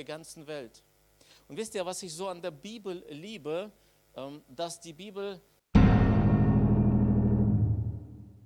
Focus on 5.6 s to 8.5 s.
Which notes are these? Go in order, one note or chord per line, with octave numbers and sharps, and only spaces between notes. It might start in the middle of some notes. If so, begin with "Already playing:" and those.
D#1 G#2 D#3 C4